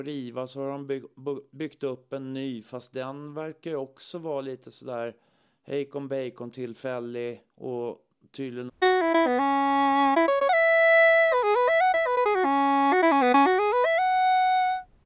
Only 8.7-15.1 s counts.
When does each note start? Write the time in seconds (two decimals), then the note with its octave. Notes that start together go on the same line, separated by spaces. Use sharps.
8.82 F#4
9.02 E4
9.14 E4
9.27 B3
9.39 C#4
10.16 E4
10.28 C#5
10.41 C#5
10.49 F#5
10.53 E5
11.33 B4
11.43 G#4
11.56 B4
11.69 E5
11.81 F#5
11.94 E5
12.07 B4
12.17 B4
12.26 G#4
12.35 F#4
12.45 C#4
12.93 F#4
13.02 E4
13.12 C#4
13.22 B3
13.34 C#4
13.47 F#4
13.59 G#4
13.73 B4
13.85 E5
13.98 F#5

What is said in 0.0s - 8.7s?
riva så har de bygg, byggt upp en ny fast den verkar ju också vara lite sådär Hejkon Bacon tillfällig och tydligen